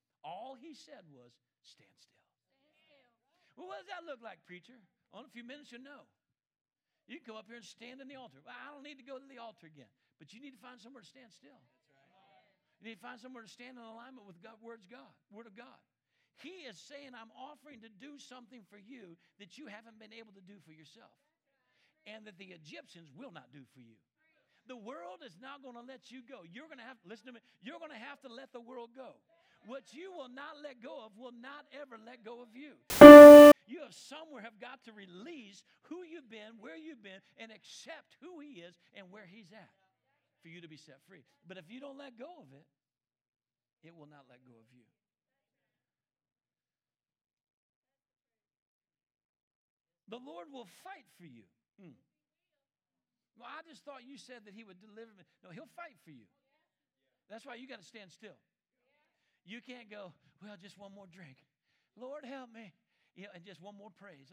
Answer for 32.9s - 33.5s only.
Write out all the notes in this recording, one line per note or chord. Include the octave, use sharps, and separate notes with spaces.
D4